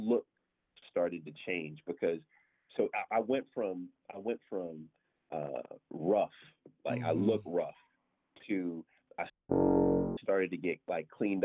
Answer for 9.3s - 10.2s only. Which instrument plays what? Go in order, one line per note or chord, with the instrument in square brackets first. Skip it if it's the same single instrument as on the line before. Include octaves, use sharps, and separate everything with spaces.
[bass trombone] F#1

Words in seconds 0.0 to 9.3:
look started to change because so I, I went from I went from uh, rough like I Mhm. look rough to I